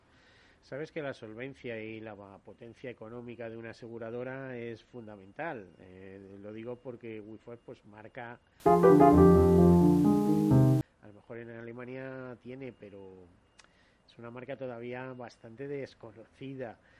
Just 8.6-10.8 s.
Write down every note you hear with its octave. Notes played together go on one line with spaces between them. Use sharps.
F3 F4 G#4
G4 B4
D3
F4 G#4
F2
G4
F2
F3
D3
G#3
D#3
C3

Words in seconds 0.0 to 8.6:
Sabes que la solvencia y la potencia económica de una aseguradora es fundamental. Eh, lo digo porque Wifi pues marca,